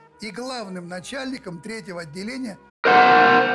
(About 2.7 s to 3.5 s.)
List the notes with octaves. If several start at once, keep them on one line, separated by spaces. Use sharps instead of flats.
A#4 C5 F#5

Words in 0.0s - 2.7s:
и главным начальником третьего отделения